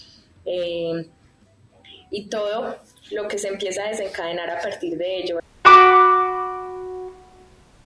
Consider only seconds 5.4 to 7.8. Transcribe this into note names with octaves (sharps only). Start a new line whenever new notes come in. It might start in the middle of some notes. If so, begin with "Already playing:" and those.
F#4 B5 D6